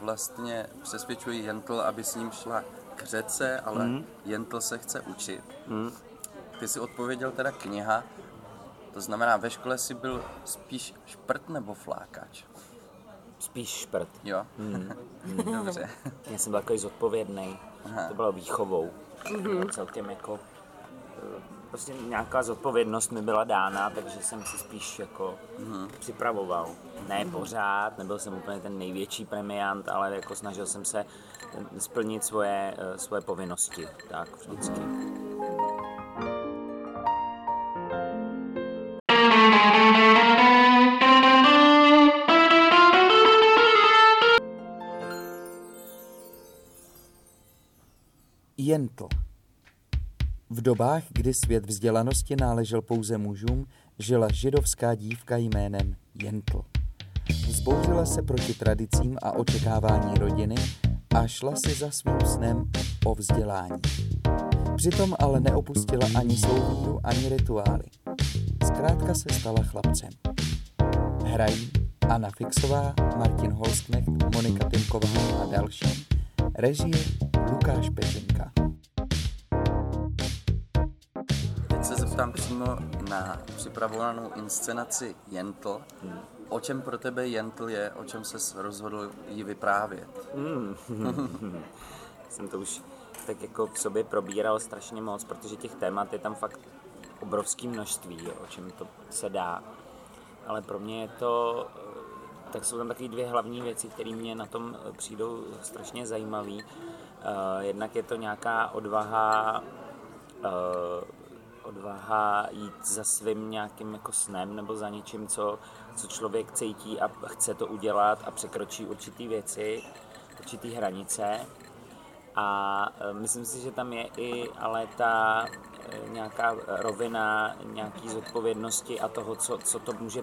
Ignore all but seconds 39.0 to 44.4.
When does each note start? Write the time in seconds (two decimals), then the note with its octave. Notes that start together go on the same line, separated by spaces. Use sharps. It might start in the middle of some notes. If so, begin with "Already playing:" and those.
39.10 A#3
39.31 A3
39.53 G#3
39.74 A3
39.95 A3
40.16 A#3
40.38 B3
41.02 C4
41.23 C4
41.44 D4
42.29 E4
42.51 E4
42.72 F4
42.94 F#4
43.10 A4
43.26 A4
43.42 A4
43.58 A#4
43.66 A4
43.75 G#4
43.84 A4
44.22 A#4